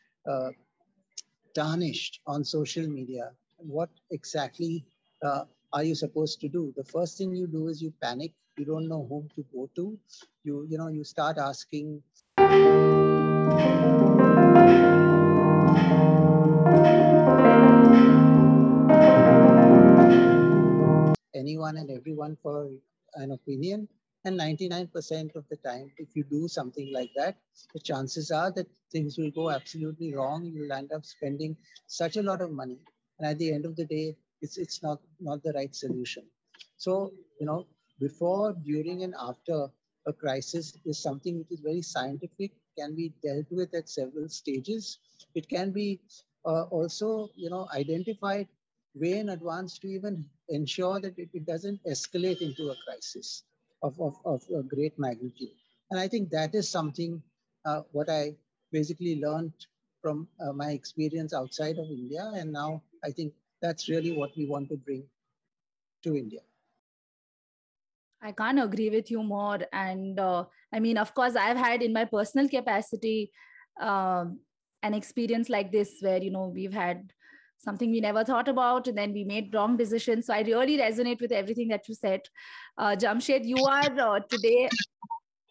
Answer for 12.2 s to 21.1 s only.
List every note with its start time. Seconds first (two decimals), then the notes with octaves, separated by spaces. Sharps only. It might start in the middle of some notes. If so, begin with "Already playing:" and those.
12.38 D#2 G4
12.65 D#3
12.93 D#2
13.19 D#3
13.47 F2 D#4
13.65 C4
13.74 D#3
13.83 A#3
14.01 F2 G3
14.19 C4
14.28 D#3
14.37 F4
14.55 G2 F4
14.83 D#3
15.10 G2
15.36 D#3
15.64 F2
15.91 D#3
16.18 F2
16.45 D#3
16.66 F4
16.73 D#2 D#4
16.86 F4
17.00 D#3 F4
17.13 D#4
17.26 D#2 C4
17.38 C4
17.45 A#3
17.54 D#3
17.63 C4
17.81 D#2
18.08 D#3
18.35 D#2
18.63 D#3
18.89 C2 D#4
19.08 C4
19.16 C3 F3
19.26 A#3
19.43 C2 C4
19.58 F4
19.71 C3 F3 G3
19.98 C2 F4
20.26 C3 D#3
20.52 C2
20.80 C3 D#3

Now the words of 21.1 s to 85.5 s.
anyone and everyone for an opinion. And 99% of the time, if you do something like that, the chances are that things will go absolutely wrong. You'll end up spending such a lot of money. And at the end of the day, it's, it's not, not the right solution. So, you know, before, during, and after a crisis is something which is very scientific, can be dealt with at several stages. It can be uh, also, you know, identified way in advance to even ensure that it, it doesn't escalate into a crisis of, of, of a great magnitude. And I think that is something uh, what I basically learned from uh, my experience outside of India. And now I think that's really what we want to bring to India. I can't agree with you more. And uh, I mean, of course, I've had in my personal capacity um, an experience like this where, you know, we've had something we never thought about and then we made wrong decisions. So I really resonate with everything that you said. Uh, Jamshed, you are uh, today